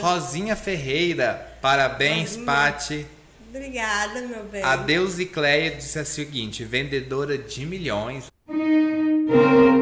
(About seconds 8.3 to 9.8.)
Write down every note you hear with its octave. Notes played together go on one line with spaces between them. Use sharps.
D#4
C#3 C4 A#4